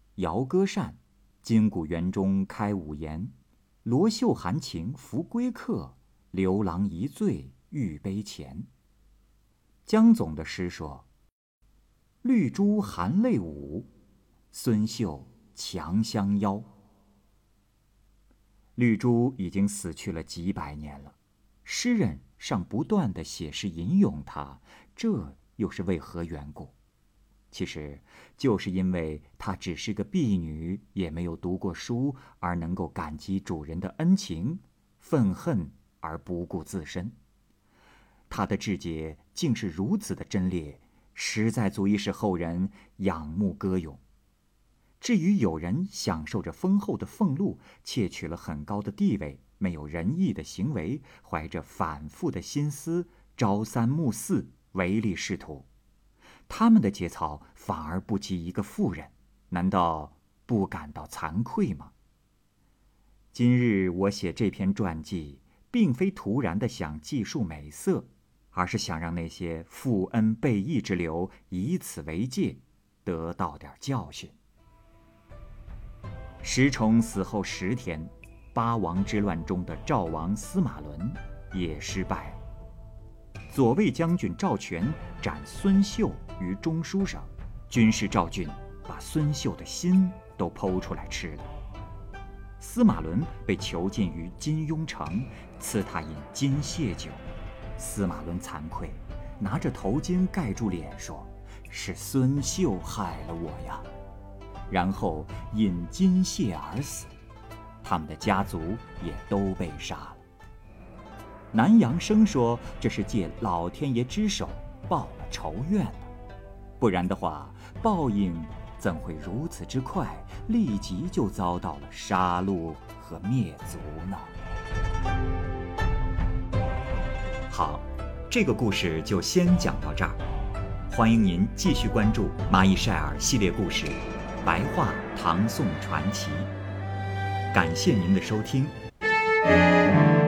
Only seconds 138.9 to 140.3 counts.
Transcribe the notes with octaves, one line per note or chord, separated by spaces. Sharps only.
A4
F2 D4 G#4 D#5
G2 D3 E3 A3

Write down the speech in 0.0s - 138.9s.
摇歌扇，金谷园中开五言，罗袖含情扶归客，刘郎一醉玉杯前。江总的诗说。绿珠含泪舞，孙秀强相邀。绿珠已经死去了几百年了，诗人尚不断的写诗吟咏他，这又是为何缘故？其实，就是因为她只是个婢女，也没有读过书，而能够感激主人的恩情，愤恨而不顾自身。她的志节竟是如此的贞烈。实在足以使后人仰慕歌咏。至于有人享受着丰厚的俸禄，窃取了很高的地位，没有仁义的行为，怀着反复的心思，朝三暮四，唯利是图，他们的节操反而不及一个妇人，难道不感到惭愧吗？今日我写这篇传记，并非突然的想记述美色。而是想让那些负恩背义之流以此为戒，得到点教训。石崇死后十天，八王之乱中的赵王司马伦也失败了。左卫将军赵全斩孙秀于中书上，军师赵俊把孙秀的心都剖出来吃了。司马伦被囚禁于金庸城，赐他饮金屑酒。司马伦惭愧，拿着头巾盖住脸，说：“是孙秀害了我呀。”然后饮金屑而死，他们的家族也都被杀了。南阳生说：“这是借老天爷之手报了仇怨了，不然的话，报应怎会如此之快，立即就遭到了杀戮和灭族呢？”好，这个故事就先讲到这儿。欢迎您继续关注《蚂蚁晒尔》系列故事《白话唐宋传奇》。感谢您的收听，